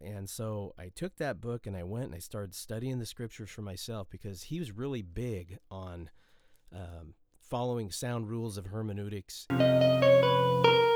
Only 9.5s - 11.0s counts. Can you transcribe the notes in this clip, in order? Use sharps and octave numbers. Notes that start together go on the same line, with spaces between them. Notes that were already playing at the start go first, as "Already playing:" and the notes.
Already playing: F2 C3 F3 C#4
D#5
D#5
C#5
B4
A#4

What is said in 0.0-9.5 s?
And so I took that book and I went and I started studying the scriptures for myself because he was really big on um, following sound rules of hermeneutics.